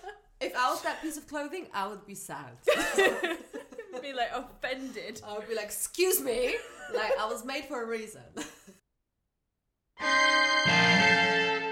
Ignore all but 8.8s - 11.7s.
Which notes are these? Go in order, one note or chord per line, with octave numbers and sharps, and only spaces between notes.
C#4 D#4 C6 G6 C7
F3 C#4 A#4 F5 A5
A4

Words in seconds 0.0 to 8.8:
if I was that piece of clothing, I would be sad. be like offended. I would be like, "Excuse me, like I was made for a reason."